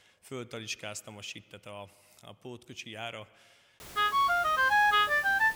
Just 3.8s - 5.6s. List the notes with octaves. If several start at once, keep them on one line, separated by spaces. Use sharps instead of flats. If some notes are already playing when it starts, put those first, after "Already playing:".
G#4
C#6
F5
D#5
C5
G#5
G#4
D5
G5
A5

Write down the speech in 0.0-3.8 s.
föltalicskáztam a sittet a, a pótkocsijára,